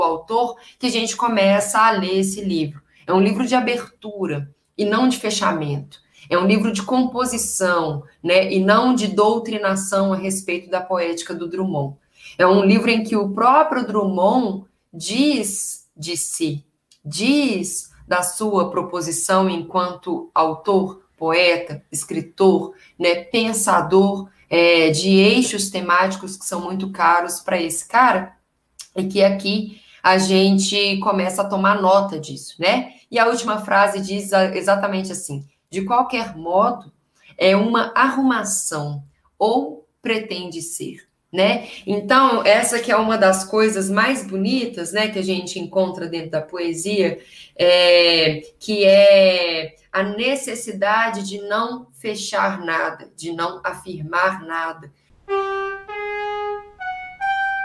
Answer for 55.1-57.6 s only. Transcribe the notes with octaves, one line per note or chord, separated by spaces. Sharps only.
G4
G#4
F#5
G5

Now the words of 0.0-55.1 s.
autor, que a gente começa a ler esse livro. É um livro de abertura e não de fechamento. É um livro de composição, né, e não de doutrinação a respeito da poética do Drummond. É um livro em que o próprio Drummond diz de si, diz da sua proposição enquanto autor, poeta, escritor, né, pensador é, de eixos temáticos que são muito caros para esse cara, e que aqui a gente começa a tomar nota disso, né? E a última frase diz exatamente assim: de qualquer modo, é uma arrumação ou pretende ser né? Então, essa que é uma das coisas mais bonitas, né, que a gente encontra dentro da poesia, é, que é a necessidade de não fechar nada, de não afirmar nada,